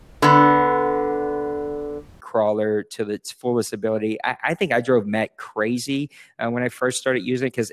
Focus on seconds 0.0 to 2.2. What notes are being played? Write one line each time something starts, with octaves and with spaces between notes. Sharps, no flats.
D3 B3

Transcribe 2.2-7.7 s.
Crawler to its fullest ability. I, I think I drove Matt crazy uh, when I first started using it because